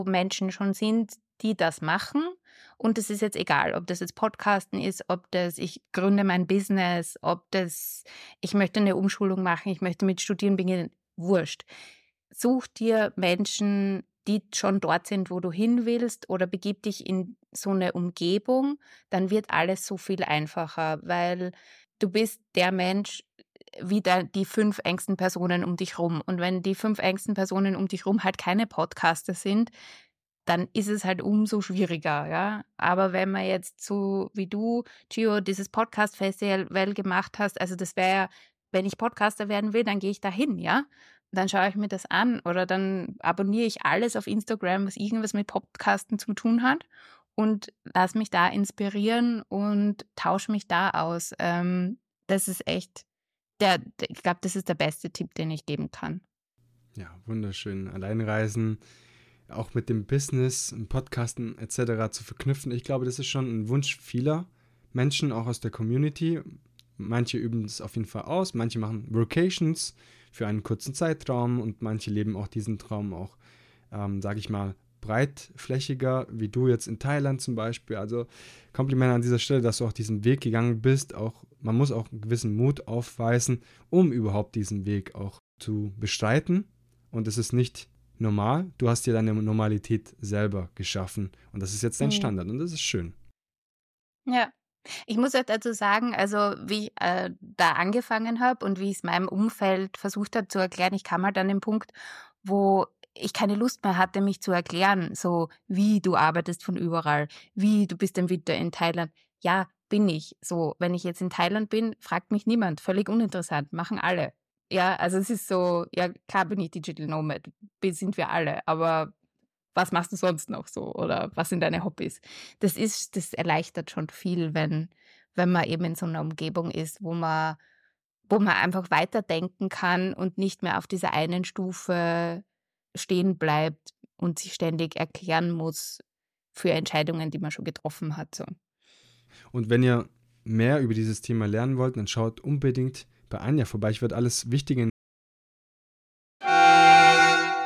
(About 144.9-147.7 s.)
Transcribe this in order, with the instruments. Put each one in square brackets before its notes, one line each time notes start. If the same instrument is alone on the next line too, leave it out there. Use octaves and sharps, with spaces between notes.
[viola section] E3 F5 [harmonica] F#4 [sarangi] G5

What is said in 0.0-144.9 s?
Menschen schon sind, die das machen. Und es ist jetzt egal, ob das jetzt Podcasten ist, ob das ich gründe mein Business, ob das ich möchte eine Umschulung machen, ich möchte mit Studieren beginnen, wurscht. Such dir Menschen, die schon dort sind, wo du hin willst, oder begib dich in so eine Umgebung, dann wird alles so viel einfacher, weil du bist der Mensch, wie da die fünf engsten Personen um dich rum. Und wenn die fünf engsten Personen um dich rum halt keine Podcaster sind, dann ist es halt umso schwieriger, ja. Aber wenn man jetzt so wie du, Gio, dieses Podcast-Festival gemacht hast, also das wäre ja, wenn ich Podcaster werden will, dann gehe ich da hin, ja. Dann schaue ich mir das an oder dann abonniere ich alles auf Instagram, was irgendwas mit Podcasten zu tun hat und lass mich da inspirieren und tausche mich da aus. Ähm, das ist echt, der, ich glaube, das ist der beste Tipp, den ich geben kann. Ja, wunderschön. Alleinreisen, auch mit dem Business, Podcasten etc. zu verknüpfen. Ich glaube, das ist schon ein Wunsch vieler Menschen, auch aus der Community. Manche üben es auf jeden Fall aus, manche machen Vocations für einen kurzen Zeitraum und manche leben auch diesen Traum auch, ähm, sage ich mal, breitflächiger, wie du jetzt in Thailand zum Beispiel. Also Kompliment an dieser Stelle, dass du auch diesen Weg gegangen bist. Auch man muss auch einen gewissen Mut aufweisen, um überhaupt diesen Weg auch zu bestreiten. Und es ist nicht normal. Du hast dir deine Normalität selber geschaffen. Und das ist jetzt dein mhm. Standard. Und das ist schön. Ja. Ich muss auch dazu sagen, also wie ich äh, da angefangen habe und wie ich es meinem Umfeld versucht habe zu erklären, ich kam halt an den Punkt, wo ich keine Lust mehr hatte, mich zu erklären, so wie du arbeitest von überall, wie du bist im Winter in Thailand. Ja, bin ich. So, wenn ich jetzt in Thailand bin, fragt mich niemand. Völlig uninteressant. Machen alle. Ja, also es ist so, ja, klar bin ich Digital Nomad. Sind wir alle. Aber was machst du sonst noch so? Oder was sind deine Hobbys? Das ist, das erleichtert schon viel, wenn, wenn man eben in so einer Umgebung ist, wo man, wo man einfach weiterdenken kann und nicht mehr auf dieser einen Stufe stehen bleibt und sich ständig erklären muss für Entscheidungen, die man schon getroffen hat. So. Und wenn ihr mehr über dieses Thema lernen wollt, dann schaut unbedingt bei Anja vorbei. Ich werde alles Wichtige in